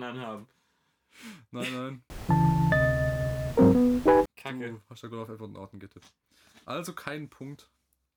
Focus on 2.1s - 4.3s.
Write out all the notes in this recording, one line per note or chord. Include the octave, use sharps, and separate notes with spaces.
D2 C#3 E3 A5
D2 C3 D#5 A6
G#2 F#3 C4 A#4
B3
D#4 G4 B4 G#5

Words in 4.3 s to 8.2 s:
Kacke. Du hast ja gerade auf Edward Norton getippt. Also kein Punkt